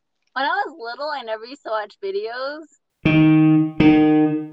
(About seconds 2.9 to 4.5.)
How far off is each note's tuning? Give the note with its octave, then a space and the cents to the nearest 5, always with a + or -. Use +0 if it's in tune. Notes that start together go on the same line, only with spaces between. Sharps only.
D#3 +5
D#3 -25